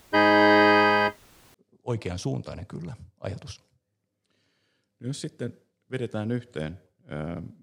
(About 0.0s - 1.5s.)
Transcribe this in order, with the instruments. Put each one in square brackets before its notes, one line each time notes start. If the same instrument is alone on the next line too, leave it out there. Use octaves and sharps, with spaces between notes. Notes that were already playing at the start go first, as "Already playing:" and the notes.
[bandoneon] G#2 D#4 G#4 D#5 B5 G6